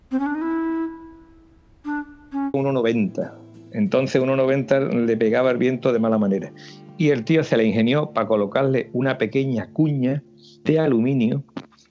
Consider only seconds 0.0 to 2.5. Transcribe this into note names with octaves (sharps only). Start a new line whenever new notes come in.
C4
C#4
D4
D#4
E4
D4
C#4